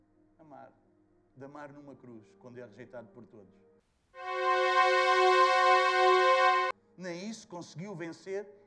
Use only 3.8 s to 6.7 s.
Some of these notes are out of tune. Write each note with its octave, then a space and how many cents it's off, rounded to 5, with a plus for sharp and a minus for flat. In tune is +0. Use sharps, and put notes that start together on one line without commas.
F#4 +0 C5 +0